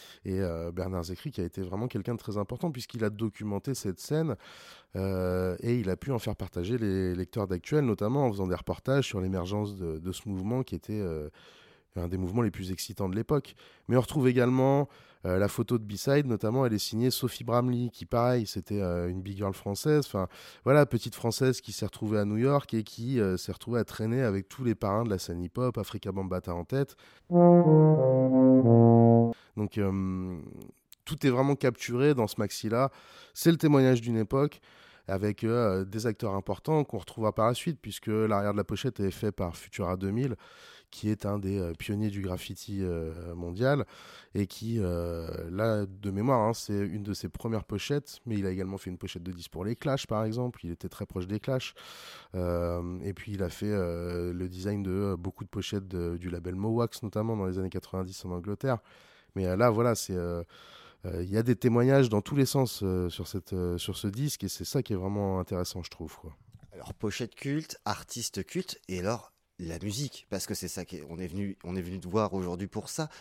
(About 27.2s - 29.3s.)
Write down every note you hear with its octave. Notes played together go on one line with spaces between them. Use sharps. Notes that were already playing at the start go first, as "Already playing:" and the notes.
F3
D#3
C3
C3
A#2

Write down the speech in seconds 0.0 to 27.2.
Et Bernard Zécry qui a été vraiment quelqu'un de très important puisqu'il a documenté cette scène et il a pu en faire partager les lecteurs d'actuels, notamment en faisant des reportages sur l'émergence de, ce mouvement qui était un des mouvements les plus excitants de l'époque. Mais on retrouve également euh, la photo de B-Side, notamment, elle est signée Sophie Bramley, qui, pareil, c'était euh, une big girl française. Enfin, voilà, petite française qui s'est retrouvée à New York et qui euh, s'est retrouvée à traîner avec tous les parrains de la scène hip-hop, Africa Bambata en tête.